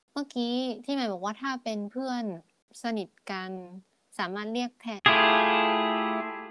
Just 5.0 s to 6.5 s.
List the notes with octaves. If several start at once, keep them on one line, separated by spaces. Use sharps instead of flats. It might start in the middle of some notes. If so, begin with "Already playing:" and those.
A3 E4 F4 G4 G#4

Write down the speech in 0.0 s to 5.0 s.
เมื่อกี้ที่หมายบอกว่าถ้าเป็นเพื่อนสนิทกันสามารถเรียกแท